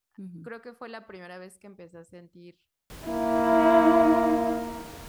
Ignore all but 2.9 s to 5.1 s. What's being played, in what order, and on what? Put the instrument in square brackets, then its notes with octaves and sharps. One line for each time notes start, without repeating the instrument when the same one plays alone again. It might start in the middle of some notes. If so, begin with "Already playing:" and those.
[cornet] A#3 [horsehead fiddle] E4